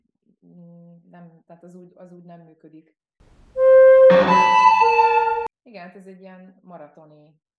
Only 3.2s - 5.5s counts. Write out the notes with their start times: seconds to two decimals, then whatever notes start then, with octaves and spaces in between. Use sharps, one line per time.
3.56 C5
4.11 G2 F#3
4.28 A5 B5
4.81 A#4